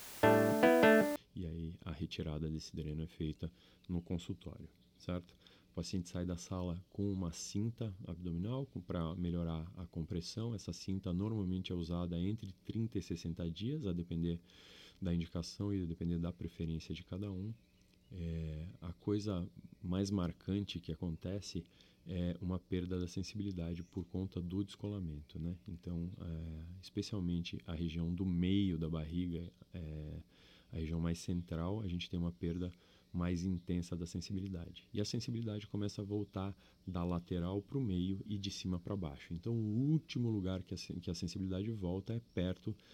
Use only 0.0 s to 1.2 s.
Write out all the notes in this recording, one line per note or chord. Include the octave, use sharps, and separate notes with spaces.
A2 G3 A3 D4
B3 E4
A3 D4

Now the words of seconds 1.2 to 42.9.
e aí a retirada desse dreno é feita no consultório, certo? O paciente sai da sala com uma cinta abdominal para melhorar a compressão. Essa cinta normalmente é usada entre 30 e 60 dias, a depender da indicação e a depender da preferência de cada um. É, a coisa mais marcante que acontece é uma perda da sensibilidade por conta do descolamento, né? Então, é, especialmente a região do meio da barriga, é, a região mais central, a gente tem uma perda mais intensa da sensibilidade. E a sensibilidade começa a voltar da lateral para o meio e de cima para baixo. Então, o último lugar que a, que a sensibilidade volta é perto